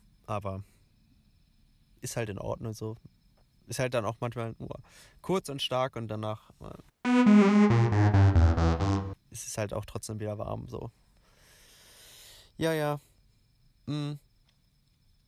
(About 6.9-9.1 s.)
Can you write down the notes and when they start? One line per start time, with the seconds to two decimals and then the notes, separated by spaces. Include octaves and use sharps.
7.05 B3
7.26 G#3
7.42 G3
7.49 G#3
7.70 A#2
7.92 G#2
8.14 G2
8.35 E2
8.57 E2
8.80 G2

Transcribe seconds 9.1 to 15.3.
ist es halt auch trotzdem wieder warm so. Ja, ja. Hm.